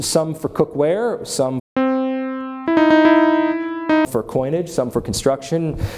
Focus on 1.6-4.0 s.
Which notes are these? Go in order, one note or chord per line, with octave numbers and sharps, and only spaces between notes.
C4
E4
D#4
D#4
E4
D#4